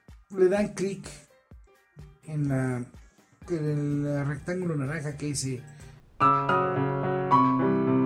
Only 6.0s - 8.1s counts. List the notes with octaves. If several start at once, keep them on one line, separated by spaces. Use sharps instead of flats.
C#3 D6 E6
F#3 D#6 F6
C#3
F#3
C3 B5 C#6
E3 G3
C3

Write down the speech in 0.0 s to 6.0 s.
le dan clic en en el rectángulo naranja que dice